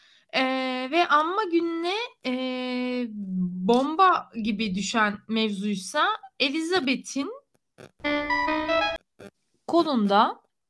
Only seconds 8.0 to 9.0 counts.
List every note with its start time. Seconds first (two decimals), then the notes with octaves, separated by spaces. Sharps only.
8.04 D4
8.30 B5
8.47 D#4
8.68 E5
8.81 G#5